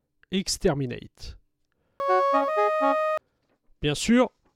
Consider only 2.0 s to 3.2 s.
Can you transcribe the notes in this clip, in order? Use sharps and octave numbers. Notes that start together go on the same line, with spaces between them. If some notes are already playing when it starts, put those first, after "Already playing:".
Already playing: C#5
F#4
C#4 D#5
C#5
D#5
G#4
C#4